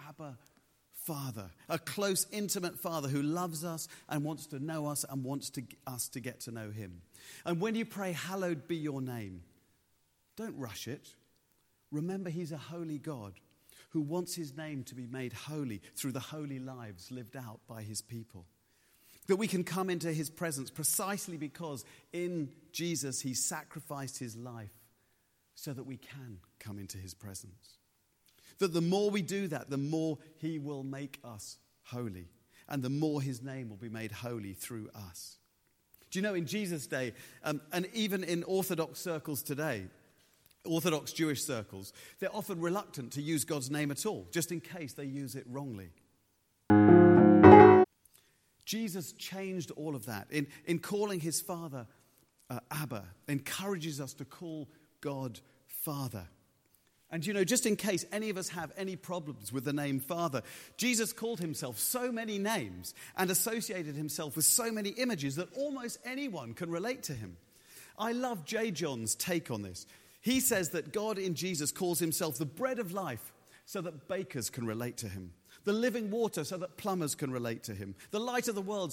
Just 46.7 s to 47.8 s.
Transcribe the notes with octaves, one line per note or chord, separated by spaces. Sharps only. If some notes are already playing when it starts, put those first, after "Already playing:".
Already playing: G#2 G#4
F3
G#2
G#1 F#4
G#4
F#4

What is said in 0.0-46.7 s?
Abba Father, a close, intimate Father who loves us and wants to know us and wants to, us to get to know Him. And when you pray, Hallowed be your name, don't rush it. Remember, He's a holy God who wants His name to be made holy through the holy lives lived out by His people. That we can come into his presence precisely because in Jesus he sacrificed his life so that we can come into his presence. That the more we do that, the more he will make us holy, and the more his name will be made holy through us. Do you know in Jesus' day, um, and even in Orthodox circles today, Orthodox Jewish circles, they're often reluctant to use God's name at all, just in case they use it wrongly.